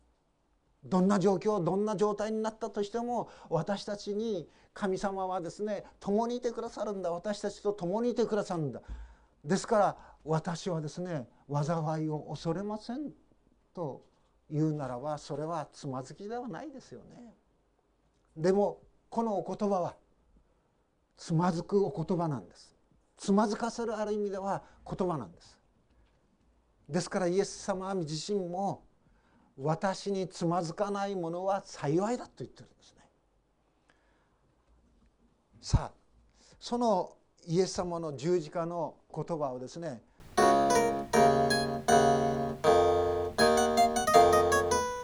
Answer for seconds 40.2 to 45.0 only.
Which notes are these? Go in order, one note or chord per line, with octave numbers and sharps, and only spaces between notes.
C#2 C#3 F#4
B4
A#4
D#2 C#3 A#4
G#5
D#2 C#3 F#5
F2 D#3
D#2 D#3 G#5
F#5
F5
F#5
D#5
F2 D#3 F5
D#5
C#5
B4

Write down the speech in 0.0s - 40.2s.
どんな状況どんな状態になったとしても私たちに神様はですね共にいてくださるんだ私たちと共にいてくださるんだですから私はですね災いを恐れませんと言うならばそれはつまずきではないですよね。でもこのお言葉はつまずくお言葉なんです。つまずかせるある意味では言葉なんです。ですからイエス様自身も私につまずかないものは幸いだと言ってるんですね。さあそのイエス様の十字架の言葉をですね